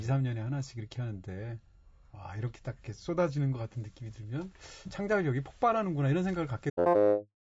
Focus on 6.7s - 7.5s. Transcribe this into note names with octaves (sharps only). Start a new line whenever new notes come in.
F2
F3
G#2